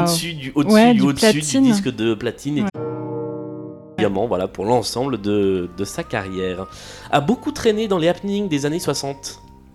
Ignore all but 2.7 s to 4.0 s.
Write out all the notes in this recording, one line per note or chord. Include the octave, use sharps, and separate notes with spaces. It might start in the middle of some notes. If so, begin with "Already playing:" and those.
G2 B2 D#3